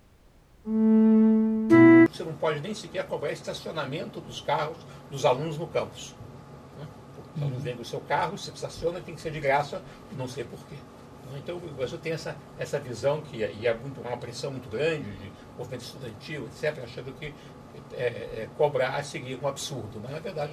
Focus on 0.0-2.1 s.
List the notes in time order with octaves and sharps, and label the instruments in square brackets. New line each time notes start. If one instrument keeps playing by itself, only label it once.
[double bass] A3
[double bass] B2 [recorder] E4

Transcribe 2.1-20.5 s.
de que você não pode nem sequer cobrar estacionamento dos carros dos alunos no campus. Né? Os alunos vêm o seu carro, se estaciona, tem que ser de graça, não sei porquê. Então o Brasil tem essa, essa visão que e é muito, uma pressão muito grande de movimento estudantil, etc., achando que é, é, cobrar seria um absurdo. Mas na verdade